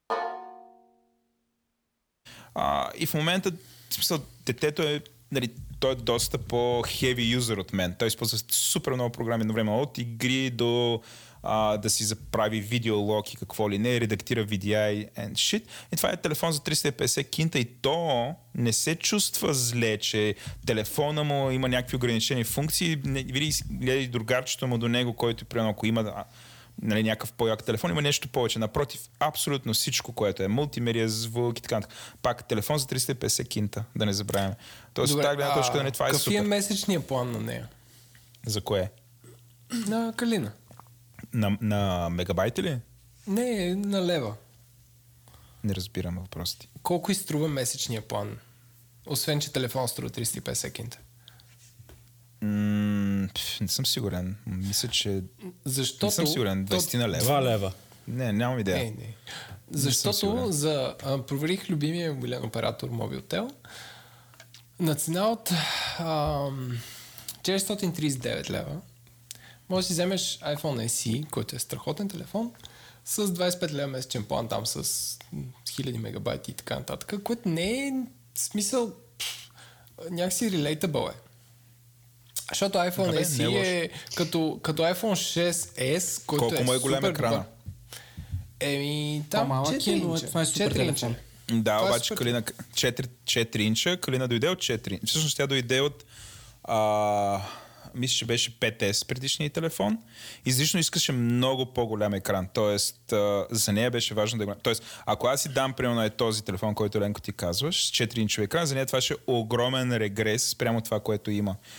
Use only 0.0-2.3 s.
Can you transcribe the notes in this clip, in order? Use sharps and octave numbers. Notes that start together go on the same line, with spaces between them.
A#3 F4 F#4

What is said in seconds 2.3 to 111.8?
А, и в момента, смисъл, детето е, нали, той е доста по-heavy юзер от мен. Той използва супер много програми на време, от игри до а, да си заправи видеолог и какво ли не, редактира VDI and shit. И това е телефон за 350 кинта и то не се чувства зле, че телефона му има някакви ограничени функции. Не, види, гледай другарчето му до него, който, примерно, ако има нали, някакъв по-як телефон, има нещо повече. Напротив, абсолютно всичко, което е мултимедия, звук и така нататък. Пак телефон за 350 кинта, да не забравяме. Тоест, от тази гледна точка, нали, това е какъв супер. е месечния план на нея? За кое? На Калина. На, на мегабайти ли? Не, на лева. Не разбирам въпросите. Колко изтрува месечния план? Освен, че телефон струва 350 кинта. М, пф, не съм сигурен. Мисля, че... Защото... Не съм сигурен. 20 на лева. 2 лева. Не, нямам идея. Не, не. Защото сигурен. за, а, проверих любимия мобилен оператор Mobiltel на цена от ам, 439 лева може да си вземеш iPhone SE, който е страхотен телефон, с 25 лева месечен план там с м, 1000 мегабайти и така нататък, което не е смисъл някакси relatable е. Защото iPhone Добре, не е SE лошо. е като, като iPhone 6s, който Колко е му е голям супер екрана? Еми, там По-малък 4 е, е- инча. това е супер 4 телефон. инча. Да, Това е обаче супер. Калина 4, 4 инча, Калина дойде от 4 инча. Всъщност тя дойде от а, мисля, че беше 5S предишния телефон. Излишно искаше много по-голям екран. Тоест, за нея беше важно да има. Тоест, ако аз си дам, примерно, е този телефон, който Ленко ти казваш, с 4 инчов екран, за нея това ще е огромен регрес спрямо това, което има